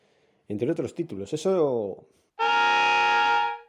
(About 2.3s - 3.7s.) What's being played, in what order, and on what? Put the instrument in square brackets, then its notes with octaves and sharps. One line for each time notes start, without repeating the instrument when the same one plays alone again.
[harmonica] A#4 G#5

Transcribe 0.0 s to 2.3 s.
entre otros títulos. Eso